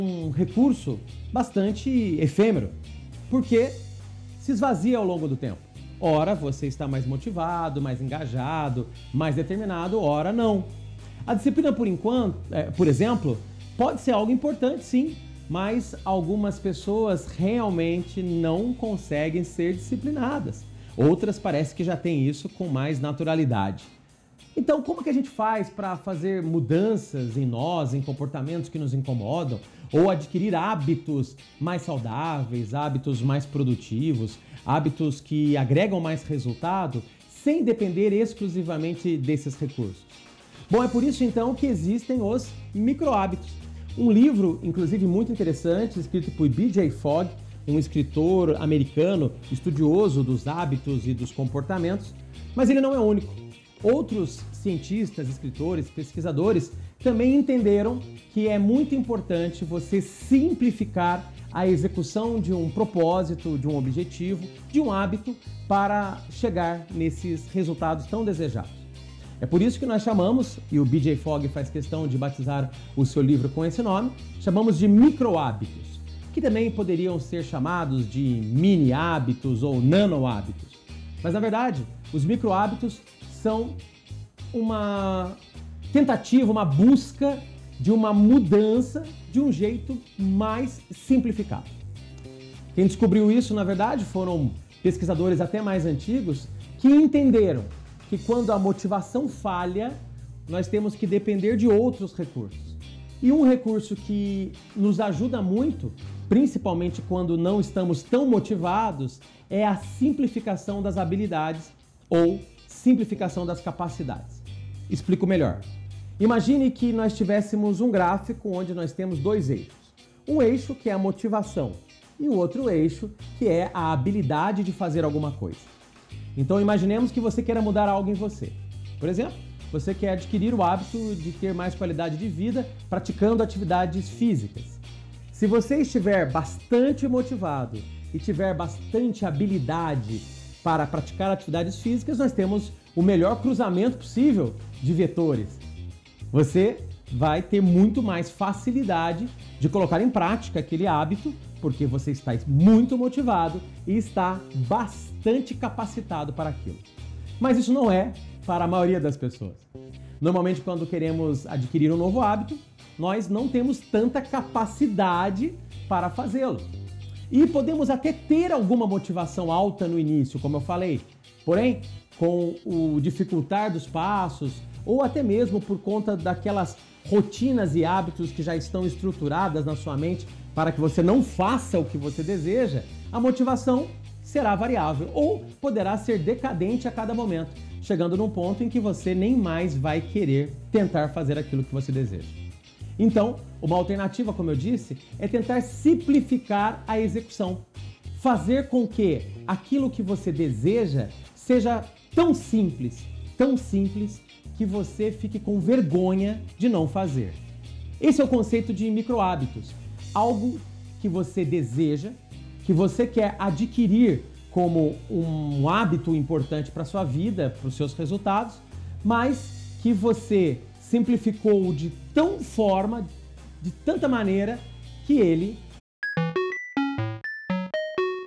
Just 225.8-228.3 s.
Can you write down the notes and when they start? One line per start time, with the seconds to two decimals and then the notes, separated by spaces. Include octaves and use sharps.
226.03 G#6
226.17 E3
226.36 F#4
226.52 B6
226.77 C#4
226.98 A2
227.24 A6
227.50 F#3
227.74 D#5
227.98 F#4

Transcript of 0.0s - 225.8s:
um recurso bastante efêmero, porque se esvazia ao longo do tempo. Ora você está mais motivado, mais engajado, mais determinado, ora não. A disciplina, por enquanto, é, por exemplo, pode ser algo importante, sim, mas algumas pessoas realmente não conseguem ser disciplinadas. Outras parece que já têm isso com mais naturalidade. Então, como que a gente faz para fazer mudanças em nós, em comportamentos que nos incomodam, ou adquirir hábitos mais saudáveis, hábitos mais produtivos, hábitos que agregam mais resultado, sem depender exclusivamente desses recursos? Bom, é por isso então que existem os microhábitos. Um livro, inclusive muito interessante, escrito por B.J. Fogg, um escritor americano estudioso dos hábitos e dos comportamentos, mas ele não é único. Outros cientistas, escritores, pesquisadores também entenderam que é muito importante você simplificar a execução de um propósito, de um objetivo, de um hábito para chegar nesses resultados tão desejados. É por isso que nós chamamos, e o BJ Fogg faz questão de batizar o seu livro com esse nome, chamamos de micro hábitos, que também poderiam ser chamados de mini hábitos ou nano hábitos. Mas na verdade, os micro hábitos são uma tentativa, uma busca de uma mudança de um jeito mais simplificado. Quem descobriu isso, na verdade, foram pesquisadores até mais antigos que entenderam que quando a motivação falha, nós temos que depender de outros recursos. E um recurso que nos ajuda muito, principalmente quando não estamos tão motivados, é a simplificação das habilidades ou simplificação das capacidades. Explico melhor. Imagine que nós tivéssemos um gráfico onde nós temos dois eixos. Um eixo que é a motivação e o outro eixo que é a habilidade de fazer alguma coisa. Então imaginemos que você queira mudar algo em você. Por exemplo, você quer adquirir o hábito de ter mais qualidade de vida praticando atividades físicas. Se você estiver bastante motivado e tiver bastante habilidade para praticar atividades físicas, nós temos o melhor cruzamento possível de vetores. Você vai ter muito mais facilidade de colocar em prática aquele hábito, porque você está muito motivado e está bastante capacitado para aquilo. Mas isso não é para a maioria das pessoas. Normalmente, quando queremos adquirir um novo hábito, nós não temos tanta capacidade para fazê-lo. E podemos até ter alguma motivação alta no início, como eu falei. Porém, com o dificultar dos passos, ou até mesmo por conta daquelas rotinas e hábitos que já estão estruturadas na sua mente para que você não faça o que você deseja, a motivação será variável ou poderá ser decadente a cada momento, chegando num ponto em que você nem mais vai querer tentar fazer aquilo que você deseja. Então, uma alternativa, como eu disse, é tentar simplificar a execução. Fazer com que aquilo que você deseja seja tão simples, tão simples, que você fique com vergonha de não fazer. Esse é o conceito de micro hábitos. Algo que você deseja, que você quer adquirir como um hábito importante para sua vida, para os seus resultados, mas que você simplificou de tão forma, de tanta maneira, que ele